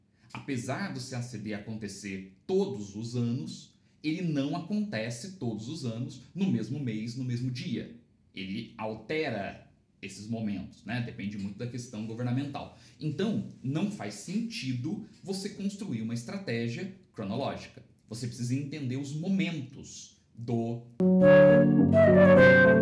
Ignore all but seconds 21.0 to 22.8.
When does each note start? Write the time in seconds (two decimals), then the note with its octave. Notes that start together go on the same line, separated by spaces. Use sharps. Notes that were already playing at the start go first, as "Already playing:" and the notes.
Already playing: F#3
21.21 D3 C#5
21.49 A#3
21.78 G2
21.93 E5
22.04 F#3 D#5
22.15 D5
22.25 C#5
22.36 C3 C5
22.65 A3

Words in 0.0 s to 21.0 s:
Apesar do CACD acontecer todos os anos, ele não acontece todos os anos no mesmo mês, no mesmo dia. Ele altera esses momentos, né? Depende muito da questão governamental. Então, não faz sentido você construir uma estratégia cronológica. Você precisa entender os momentos do